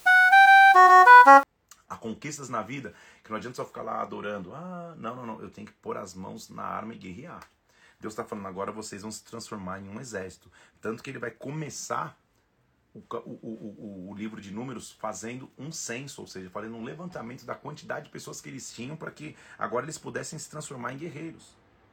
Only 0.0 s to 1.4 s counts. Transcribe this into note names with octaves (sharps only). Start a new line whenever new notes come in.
F#5
G5
G5
F#4
F#4
B4
C#4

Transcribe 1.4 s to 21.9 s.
Há conquistas na vida que não adianta só ficar lá adorando. Ah, não, não, não. Eu tenho que pôr as mãos na arma e guerrear. Deus está falando agora vocês vão se transformar em um exército. Tanto que ele vai começar o, o, o, livro de números fazendo um censo, ou seja, fazendo um levantamento da quantidade de pessoas que eles tinham para que agora eles pudessem se transformar em guerreiros.